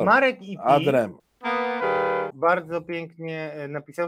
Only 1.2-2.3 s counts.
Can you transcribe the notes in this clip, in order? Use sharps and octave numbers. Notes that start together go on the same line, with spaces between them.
A#3 B3
D#3 G3 G#4 B4 F5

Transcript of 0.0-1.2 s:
Marek i Adrem.